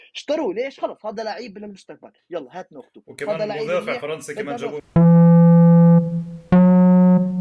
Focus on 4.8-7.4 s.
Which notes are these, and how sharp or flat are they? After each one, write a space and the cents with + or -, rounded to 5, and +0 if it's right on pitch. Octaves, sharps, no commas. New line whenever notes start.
E3 +45
F#3 -30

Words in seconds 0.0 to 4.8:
اشتروه ليش؟ خلص هذا لعيب للمستقبل يلا هات ناخده وكمان مدافع فرنسي كمان جابوه.